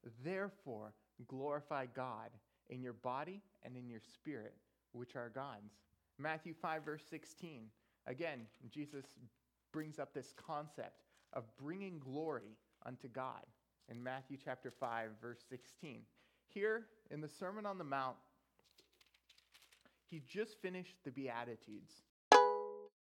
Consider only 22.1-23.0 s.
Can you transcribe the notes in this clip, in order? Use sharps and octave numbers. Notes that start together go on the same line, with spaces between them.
G#3 B4